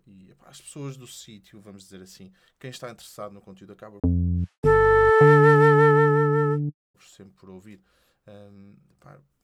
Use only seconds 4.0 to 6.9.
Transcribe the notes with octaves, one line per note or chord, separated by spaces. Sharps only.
F2
G1 A4
D3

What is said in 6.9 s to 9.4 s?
por sempre por ouvir. Um, epá,